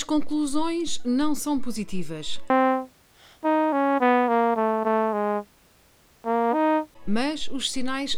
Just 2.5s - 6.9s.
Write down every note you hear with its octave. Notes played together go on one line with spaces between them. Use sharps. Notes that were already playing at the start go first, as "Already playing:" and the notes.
Already playing: C4
D#4
C#4
B3
A#3
A3
A3
G#3
A#3
D#4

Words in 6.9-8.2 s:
mas os sinais